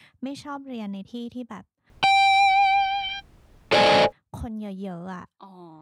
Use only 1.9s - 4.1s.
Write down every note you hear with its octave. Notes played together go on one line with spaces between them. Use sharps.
G5
A4 C5 D5 D#5 G#5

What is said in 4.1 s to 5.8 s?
คนเยอะๆอะอ๋อ